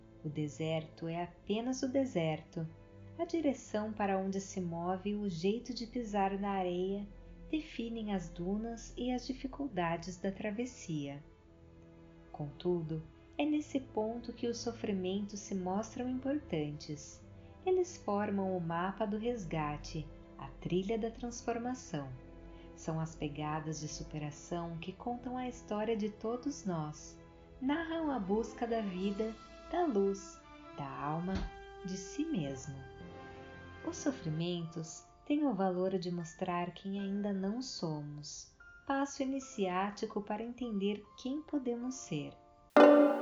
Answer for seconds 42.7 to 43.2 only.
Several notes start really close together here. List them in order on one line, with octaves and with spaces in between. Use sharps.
D4 B4 C#5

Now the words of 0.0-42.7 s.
O deserto é apenas o deserto. A direção para onde se move o jeito de pisar na areia definem as dunas e as dificuldades da travessia. Contudo, é nesse ponto que os sofrimentos se mostram importantes eles formam o mapa do resgate, a trilha da transformação. São as pegadas de superação que contam a história de todos nós, narram a busca da vida, da luz, da alma, de si mesmo. Os sofrimentos têm o valor de mostrar quem ainda não somos, passo iniciático para entender quem podemos ser